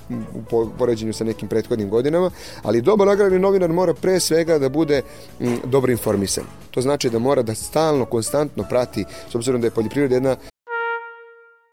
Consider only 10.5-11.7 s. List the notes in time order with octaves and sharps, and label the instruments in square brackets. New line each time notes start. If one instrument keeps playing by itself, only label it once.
[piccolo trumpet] A#4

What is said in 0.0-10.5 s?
u poređenju sa nekim prethodnim godinama, ali dobar agrarni novinar mora pre svega da bude m, dobro informisan. To znači da mora da stalno, konstantno prati s obzirom da je poljoprivreda jedna